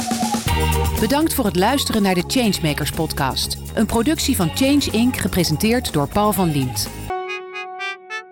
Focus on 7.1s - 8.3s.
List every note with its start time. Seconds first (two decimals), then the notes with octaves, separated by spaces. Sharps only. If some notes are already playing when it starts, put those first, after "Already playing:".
Already playing: F#4 F#5
7.28 G#4
7.54 G#4
7.79 G4
8.10 A4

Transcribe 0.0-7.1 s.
Bedankt voor het luisteren naar de Changemakers podcast. Een productie van Change Inc. gepresenteerd door Paul van Liemt.